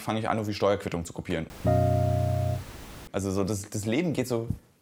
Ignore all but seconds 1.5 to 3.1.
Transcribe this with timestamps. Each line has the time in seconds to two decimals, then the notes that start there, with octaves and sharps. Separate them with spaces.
1.65 F#2 B2 D#5 F5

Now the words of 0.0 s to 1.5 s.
fange ich an, irgendwie Steuerquittung zu kopieren.